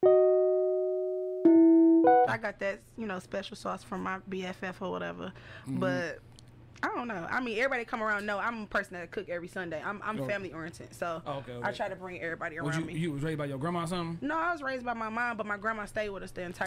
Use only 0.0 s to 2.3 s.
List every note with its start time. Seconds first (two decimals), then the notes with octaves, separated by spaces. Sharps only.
0.03 F#4 D#5
1.45 E4
2.04 B4 F#5